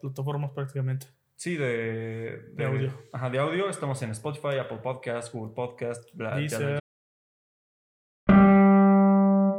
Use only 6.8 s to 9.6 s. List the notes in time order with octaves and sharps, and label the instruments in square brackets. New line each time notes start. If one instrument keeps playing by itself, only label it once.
[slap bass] G3